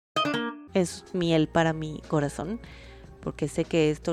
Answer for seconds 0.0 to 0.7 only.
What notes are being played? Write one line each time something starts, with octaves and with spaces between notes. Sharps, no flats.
D#5
D4
A#3